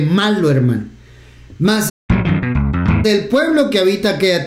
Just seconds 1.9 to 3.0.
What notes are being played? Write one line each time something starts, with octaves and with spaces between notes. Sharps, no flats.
A#1 A2 F#3 G3
F#2 D#3 F3
B2
C#2
F2
D#2 G#2 E3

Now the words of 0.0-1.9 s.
malo, hermano. Mas